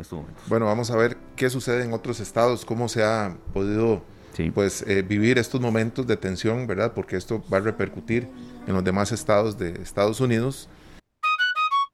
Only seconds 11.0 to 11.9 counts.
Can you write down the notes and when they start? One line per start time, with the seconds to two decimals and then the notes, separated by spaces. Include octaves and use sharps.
11.23 D#6
11.38 F#6
11.55 D#6
11.71 C#6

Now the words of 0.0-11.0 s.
estos momentos. Bueno, vamos a ver qué sucede en otros estados, cómo se ha podido pues eh, vivir estos momentos de tensión, ¿verdad? Porque esto va a repercutir en los demás estados de Estados Unidos.